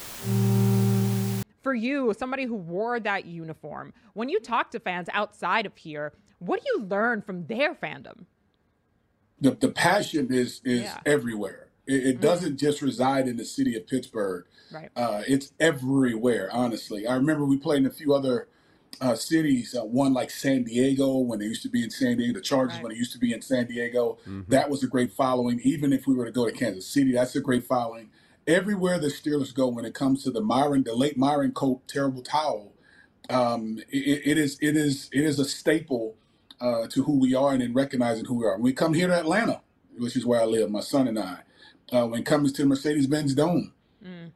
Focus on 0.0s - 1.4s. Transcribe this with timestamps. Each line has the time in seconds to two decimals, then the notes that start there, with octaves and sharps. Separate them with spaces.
0.21 A#2 G3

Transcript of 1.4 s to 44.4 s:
For you, somebody who wore that uniform, when you talk to fans outside of here, what do you learn from their fandom? the, the passion is is Yeah. everywhere. It, it doesn't just reside in the city of Pittsburgh. Right. Uh, it's everywhere. Honestly, I remember we played in a few other uh, cities. Uh, one like San Diego when they used to be in San Diego. The Chargers Right. when they used to be in San Diego. That was a great following. Even if we were to go to Kansas City, that's a great following. Everywhere the Steelers go when it comes to the Myron, the late Myron Cope terrible towel, um, it, it is it is it is a staple uh, to who we are and in recognizing who we are. When we come here to Atlanta, which is where I live, my son and I, uh, when it comes to the Mercedes Benz Dome,